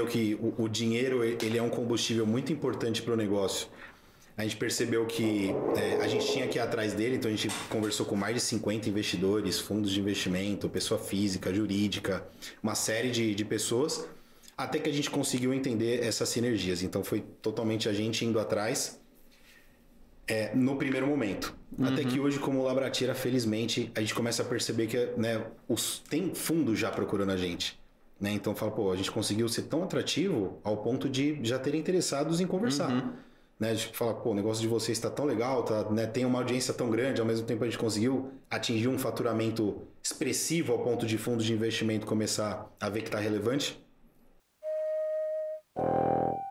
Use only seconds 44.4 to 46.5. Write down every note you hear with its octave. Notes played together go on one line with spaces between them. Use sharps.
D#5
E1 C5 F#5 G5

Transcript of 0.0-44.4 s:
que o, o dinheiro ele é um combustível muito importante para o negócio, a gente percebeu que é, a gente tinha que ir atrás dele, então a gente conversou com mais de 50 investidores, fundos de investimento, pessoa física, jurídica, uma série de, de pessoas, até que a gente conseguiu entender essas sinergias. Então foi totalmente a gente indo atrás é, no primeiro momento. Até que hoje, como Labratira, felizmente, a gente começa a perceber que né, os, tem fundo já procurando a gente. Né? Então fala, pô, a gente conseguiu ser tão atrativo ao ponto de já terem interessados em conversar. Né? De falar, pô, o negócio de vocês está tão legal, tá, né? tem uma audiência tão grande, ao mesmo tempo a gente conseguiu atingir um faturamento expressivo ao ponto de fundos de investimento começar a ver que está relevante.